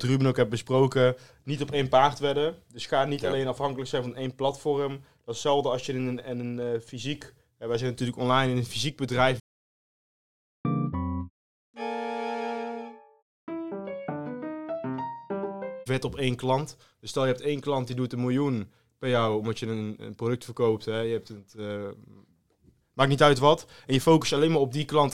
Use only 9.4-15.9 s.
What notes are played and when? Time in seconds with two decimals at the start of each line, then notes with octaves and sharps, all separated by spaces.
10.65 C#3 E3 G3 A#3 D4 D6
10.93 F2 F#3 C4 B5 C#6
11.76 A#3 A4 D5 G#5
13.48 E4
13.72 G3
13.87 C#5
14.08 D3
14.26 B3
14.42 D#4
14.69 E5
14.84 C3
14.98 A#5
15.30 G3
15.43 G3
15.62 C5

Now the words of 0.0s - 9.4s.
Ruben ook heb besproken, niet op één paard werden. Dus ga niet alleen afhankelijk zijn van één platform. Dat is hetzelfde als je in een, in een uh, wij zijn natuurlijk online in een fysiek bedrijf,